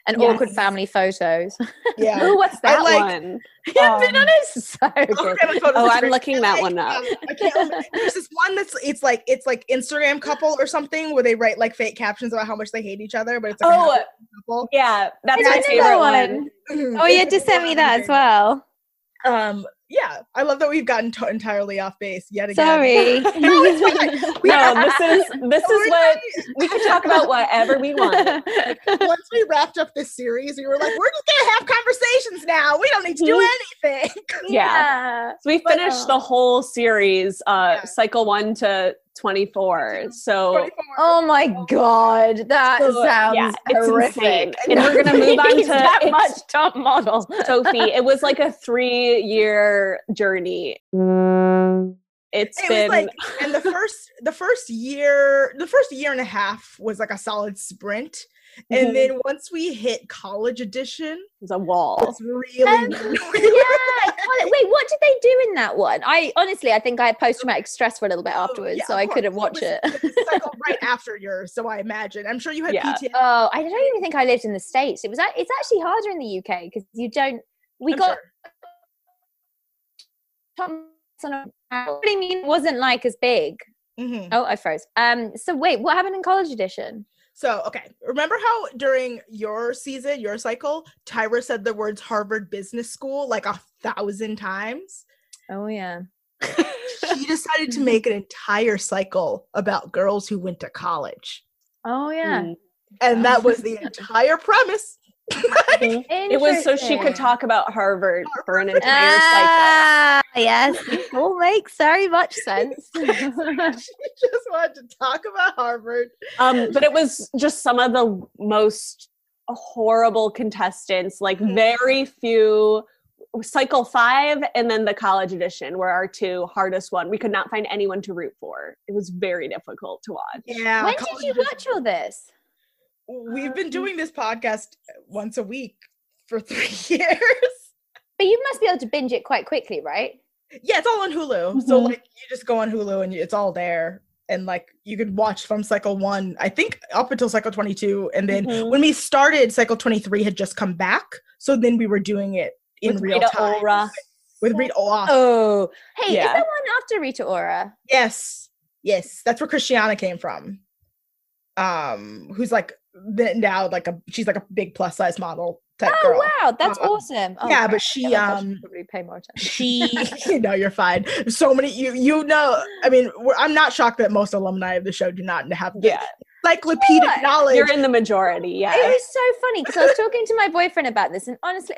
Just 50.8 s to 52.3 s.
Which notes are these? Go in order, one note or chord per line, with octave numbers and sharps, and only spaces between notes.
F#3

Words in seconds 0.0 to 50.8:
And Yes. awkward family photos. Yeah. Ooh, what's that like- one? yeah, been Um, honest. So I'll good. look at the photos Oh, I'm looking that Like, one up. um, I can't. There's this one that's it's like it's like Instagram couple or something where they write like fake captions about how much they hate each other, but it's like a Oh, couple. yeah, that's I my favorite that one. one. Oh, you just sent me that as well. Um, yeah, I love that we've gotten to- entirely off base yet again. Sorry. no, it's fine. We- No, this is this is We're what we can talk about whatever we want. once we wrapped up this series, we were like, we're just gonna have conversations now. We don't need to do Mm-hmm. anything. Yeah. So we But, finished uh, the whole series, uh, Yeah. cycle one to twenty four. So 24. Oh my god, that So, sounds yeah, it's horrific. insane. And we're gonna move on to that much top model. Sophie, it was like a three year journey.